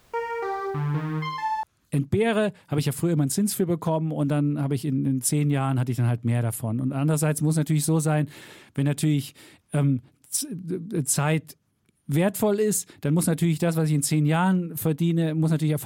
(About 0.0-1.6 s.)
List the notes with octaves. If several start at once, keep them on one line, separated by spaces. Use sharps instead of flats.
A#4
G4
D3
D#3
C6
A5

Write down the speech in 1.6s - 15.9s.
entbehre, habe ich ja früher immer einen Zins für bekommen und dann habe ich in, in zehn Jahren hatte ich dann halt mehr davon. Und andererseits muss natürlich so sein, wenn natürlich ähm, Zeit wertvoll ist, dann muss natürlich das, was ich in zehn Jahren verdiene, muss natürlich auf